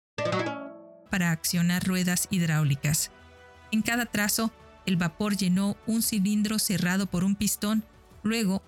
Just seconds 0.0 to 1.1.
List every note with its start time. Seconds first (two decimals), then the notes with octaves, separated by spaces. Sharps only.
0.18 D4
0.25 F3
0.32 F#3
0.39 E4
0.46 C#4